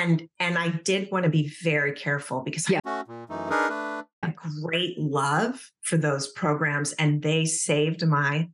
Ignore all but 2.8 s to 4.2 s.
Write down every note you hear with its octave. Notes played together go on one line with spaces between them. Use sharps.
A3 C#4 F#4
A#2
F#2 E3 A3 D#4
D4 D#4 G#4 A#4 B4
A3 D4 B4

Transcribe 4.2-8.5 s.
I have great love for those programs and they saved my life.